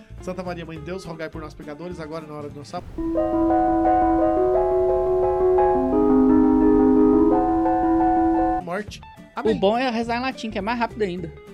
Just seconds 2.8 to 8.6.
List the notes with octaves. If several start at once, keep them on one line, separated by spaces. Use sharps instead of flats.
E4
C5 D#5 F#5
E4
C5 D#5 F#5
E4
C5 D#5 F#5
E4
C5 D#5 F#5
F#4
C5 E5 G#5
F#4
C5 E5 G#5
F#4
C5 E5 G#5
F#4
C5 E5 G#5
C4
D#4 G#4
C4
D#4 G#4
C4
D#4 G#4
C4
D#4 G#4
E4
C5 F#5 A5
E4
C5 F#5 A5
E4
C5 F#5 A5
E4
C5 F#5 A5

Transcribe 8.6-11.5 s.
morte. O Amém. bom é rezar em latim, que é mais rápido ainda.